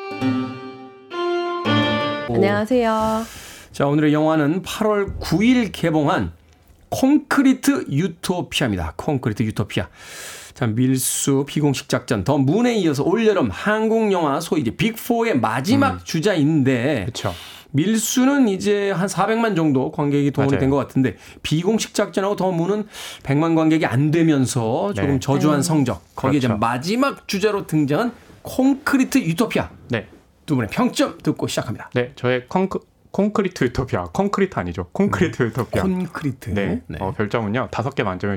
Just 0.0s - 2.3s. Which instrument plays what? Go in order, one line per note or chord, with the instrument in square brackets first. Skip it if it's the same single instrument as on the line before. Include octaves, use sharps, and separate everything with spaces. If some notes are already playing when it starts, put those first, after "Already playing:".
Already playing: [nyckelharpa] G4
[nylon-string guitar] D4
C3 C4
[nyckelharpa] F4
[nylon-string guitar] A2 A3 [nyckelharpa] D4
[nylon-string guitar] F2 F3
D3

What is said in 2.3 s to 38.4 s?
안녕하세요. 자, 오늘의 영화는 8월 9일 개봉한 콘크리트 유토피아입니다. 콘크리트 유토피아. 자, 밀수 비공식 작전 더 문에 이어서 올여름 한국 영화 소위 이제 빅4의 마지막 주자인데 그렇죠. 밀수는 이제 한 400만 정도 관객이 동원이. 된것 같은데 비공식 작전하고 The Moon은 100만 관객이 안 되면서 조금 네. 저조한 성적. 거기에 이제 그렇죠. 마지막 주자로 등장한 콘크리트 유토피아. 네. 두 분의 평점 듣고 시작합니다. 네, 저의 콘크, 콘크리트 유토피아. 콘크리트 아니죠. 콘크리트 유토피아. 콘크리트. 네. 어, 별점은요. 다섯 개 만점에